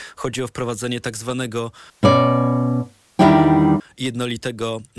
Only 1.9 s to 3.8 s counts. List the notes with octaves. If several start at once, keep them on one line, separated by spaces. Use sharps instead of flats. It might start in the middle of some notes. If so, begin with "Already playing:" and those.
B2 C#4 D5
E2 D#3 G3 D4 E4 G5